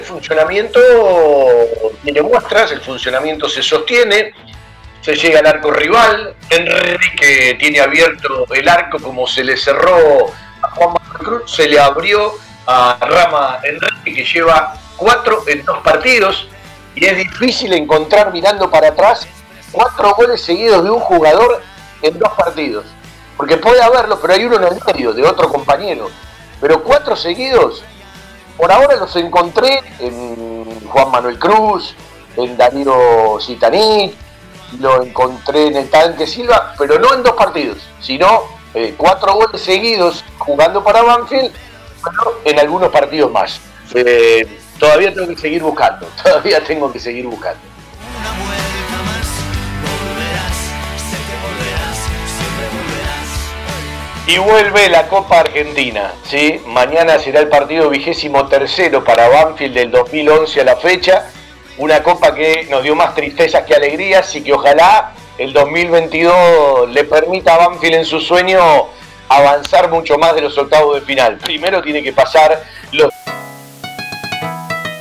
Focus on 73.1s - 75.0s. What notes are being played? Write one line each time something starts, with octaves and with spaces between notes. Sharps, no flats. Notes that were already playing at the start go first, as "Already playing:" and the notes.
Already playing: F#5
C#3 G#3 B3 E5
F#5
G#5
G#5
G#5
F#5
E3 B3 E4
E5
D#5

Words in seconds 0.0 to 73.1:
funcionamiento tiene muestras, el funcionamiento se sostiene, se llega al arco rival, Enrique tiene abierto el arco como se le cerró a Juan Cruz, se le abrió a Rama Enrique que lleva cuatro en dos partidos y es difícil encontrar mirando para atrás cuatro goles seguidos de un jugador en dos partidos. Porque puede haberlo, pero hay uno en el medio de otro compañero. Pero cuatro seguidos, por ahora los encontré en Juan Manuel Cruz, en Danilo Citanit, lo encontré en el Tanque Silva, pero no en dos partidos, sino eh, cuatro goles seguidos jugando para Banfield en algunos partidos más. Eh, todavía tengo que seguir buscando, todavía tengo que seguir buscando. Y vuelve la Copa Argentina, ¿sí? Mañana será el partido vigésimo tercero para Banfield del 2011 a la fecha. Una Copa que nos dio más tristezas que alegrías y que ojalá el 2022 le permita a Banfield en su sueño avanzar mucho más de los octavos de final. Primero tiene que pasar los